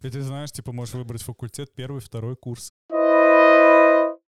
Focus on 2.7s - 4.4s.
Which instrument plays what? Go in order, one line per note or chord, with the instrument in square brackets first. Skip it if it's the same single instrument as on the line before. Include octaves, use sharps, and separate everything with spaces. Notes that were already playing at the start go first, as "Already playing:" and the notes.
[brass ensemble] E4 B4 C5 D#5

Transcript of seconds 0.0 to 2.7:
И ты знаешь, типа, можешь выбрать факультет первый, второй курс.